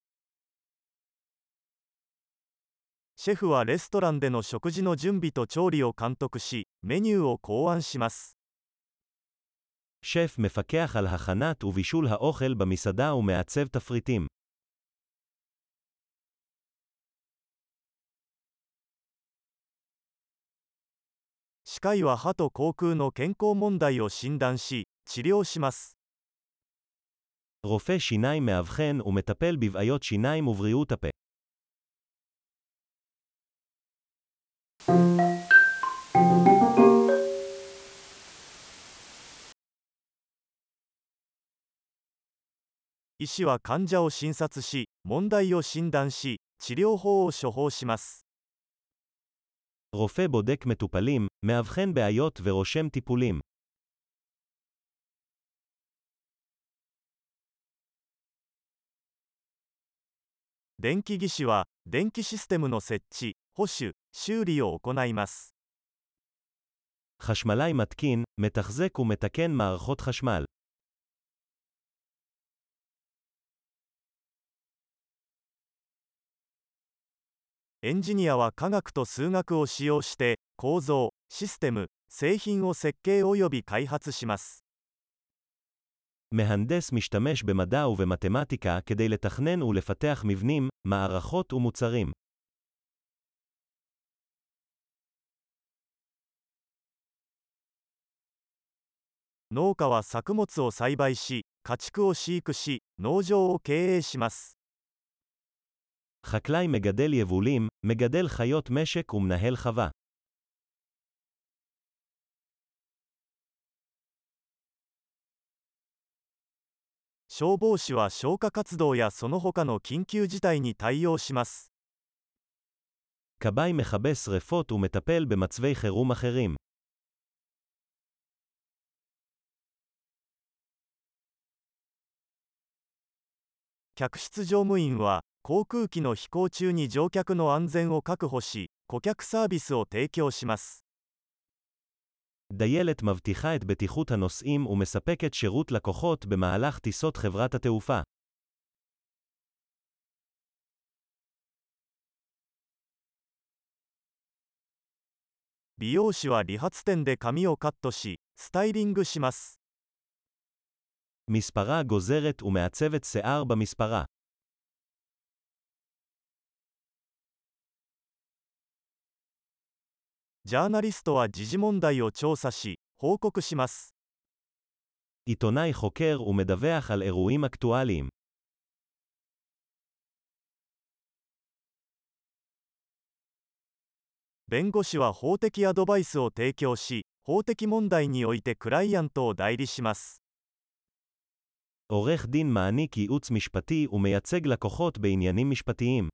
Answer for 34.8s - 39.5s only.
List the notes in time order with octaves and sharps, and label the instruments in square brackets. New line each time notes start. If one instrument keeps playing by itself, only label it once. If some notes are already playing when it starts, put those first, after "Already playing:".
[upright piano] F3 [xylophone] F5
[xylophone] F5
G6
C6
[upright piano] F3 [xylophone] G5
[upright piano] F3
[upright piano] G3 [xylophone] G5
[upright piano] A#3
[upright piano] A#3 [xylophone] G4
[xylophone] C#5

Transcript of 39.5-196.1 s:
医師は患者を診察し、問題を診断し、治療法を処方します。רופא בודק מטופלים, מאבחן בעיות ורושם טיפולים. 電気技師は、電気システムの設置、保守、修理を行います。חשמלאי מתקין, מתחזק ומתקן מערכות חשמל. エンジニアは科学と数学を使用して、構造、システム、製品を設計及び開発します。מהנדס משתמש במדע ובמתמטיקה כדי לתכנן ולפתח מבנים, מערכות ומוצרים. 農家は作物を栽培し、家畜を飼育し、農場を経営します。חקלאי מגדל יבולים, מגדל חיות משק ומנהל חווה. 消防士は消火活動やその他の緊急事態に対応します。כבאי מכבה שרפות ומטפל במצבי חירום אחרים. 客室乗務員は、 航空機の飛行中に乗客の安全を確保し、顧客サービスを提供します。דיילת מבטיחה את בטיחות הנוסעים ומספקת שירות לקוחות במהלך טיסות חברת התעופה. 美容師は理髪店で髪をカットし、スタイリングします。מספרה גוזרת ומעצבת שיער במספרה. ジャーナリストは時事問題を調査し、報告します。עיתונאי חוקר ומדווח על אירועים אקטואליים. 弁護士は法的アドバイスを提供し、法的問題においてクライアントを代理します。עורך דין מעניק ייעוץ משפטי ומייצג לקוחות בעניינים משפטיים.